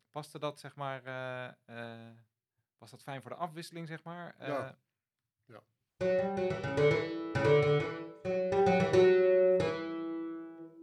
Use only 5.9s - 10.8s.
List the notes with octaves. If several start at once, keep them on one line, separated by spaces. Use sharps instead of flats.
F#3
G3
F#3
E3
C#3
D3
E3
C#3
D3
D3
E3
F#3
G3
F#3
E3
F#3
E3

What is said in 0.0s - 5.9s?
Paste dat, zeg maar, eh, was dat fijn voor de afwisseling, zeg maar? Eh, Ja.